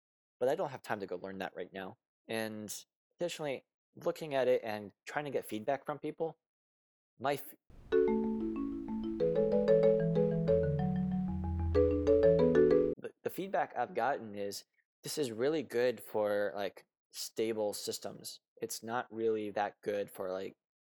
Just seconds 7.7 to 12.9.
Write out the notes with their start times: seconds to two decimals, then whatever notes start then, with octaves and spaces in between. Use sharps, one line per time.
7.92 C#4 F#4 A4
8.08 A3
8.24 A3
8.41 E4
8.56 C#4
8.72 E4
8.88 A3
9.04 E4
9.20 E3 G#4 B4
9.35 G#3 A4 C#5
9.52 G#3 B4 D5
9.68 E3 A4 C#5
9.83 G#3 A4 C#5
10.00 E3
10.15 G#3 G#4 B4
10.31 E3
10.47 E2 A4 C#5
10.63 D3
10.79 F#3
10.96 F#3
11.12 F#3
11.28 E2
11.44 E2
11.59 E2
11.75 D4 G#4 B4
11.91 D4
12.07 D4 A4 C#5
12.23 E3 A4 C#5
12.39 B3 G#4 B4
12.55 D4 F#4 A4
12.71 D4 G#4 B4